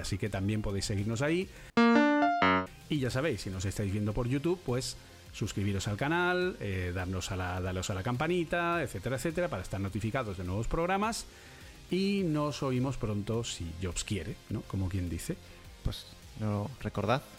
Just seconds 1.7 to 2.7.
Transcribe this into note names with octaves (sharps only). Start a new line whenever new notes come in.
A#3
D4
F5
F#2